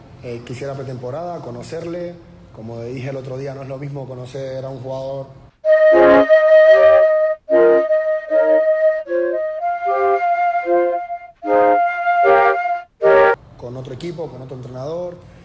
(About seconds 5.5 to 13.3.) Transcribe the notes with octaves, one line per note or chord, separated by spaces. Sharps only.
D#5
C#4 F4 G#4 C5
G4 C#5
C#4 F4 A#4 D#5
D#5
D#4 A#4 C#5 D#5
F4 C5 C#5
D#5
F5
G4 C5
F4 C5
D#4 G#4 C5 F5
G4 A#4 C#5
G4 A#4 C#5 D#5